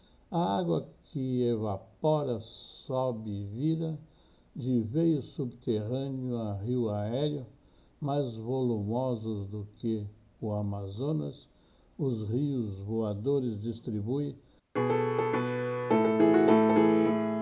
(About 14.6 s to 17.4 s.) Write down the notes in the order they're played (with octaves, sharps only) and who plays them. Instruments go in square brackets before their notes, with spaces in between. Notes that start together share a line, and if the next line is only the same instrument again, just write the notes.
[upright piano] B2 G#4
A4
A4
B2 B4
A2 A4
A4
E3 G#4
F#4
A2 A4
A4
E3 G#4
A2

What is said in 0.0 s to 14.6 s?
a água que evapora, sobe e vira, de veio subterrâneo a rio aéreo, mais volumosos do que o Amazonas, os rios voadores distribuem